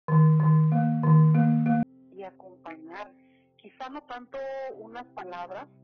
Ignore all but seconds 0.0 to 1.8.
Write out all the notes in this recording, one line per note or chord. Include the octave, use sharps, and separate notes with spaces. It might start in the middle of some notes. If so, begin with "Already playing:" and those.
D#3
D#3
A#3
D#3
A#3
A#3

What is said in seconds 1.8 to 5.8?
y acompañar. Quizá no tanto unas palabras,